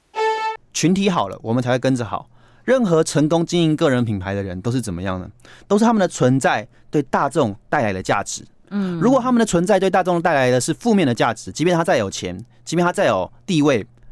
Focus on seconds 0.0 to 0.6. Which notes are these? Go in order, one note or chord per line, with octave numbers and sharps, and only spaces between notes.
A4